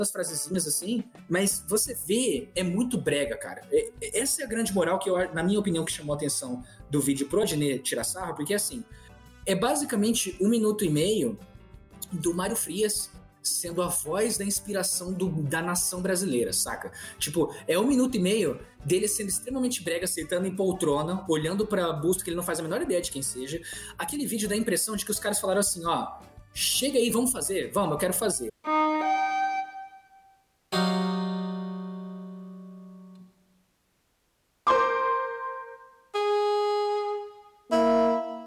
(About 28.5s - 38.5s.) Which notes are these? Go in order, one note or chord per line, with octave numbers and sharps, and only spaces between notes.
D#4
G5
F#3 G3 D#4 C#5 F5
A#4 C5 C6 D6
G#4
A#3 E4